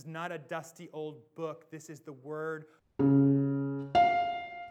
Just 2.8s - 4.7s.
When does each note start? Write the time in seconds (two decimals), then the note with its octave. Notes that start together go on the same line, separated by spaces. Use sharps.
2.99 C#3
3.95 F5